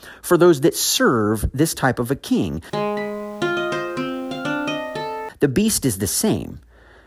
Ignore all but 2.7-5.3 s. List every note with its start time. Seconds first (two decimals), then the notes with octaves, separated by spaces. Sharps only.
2.73 G#3
2.97 B5
3.42 F4
3.57 D#5
3.72 C5
3.97 C4
4.31 F5
4.45 D4
4.67 D#5
4.95 A4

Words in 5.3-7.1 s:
The beast is the same.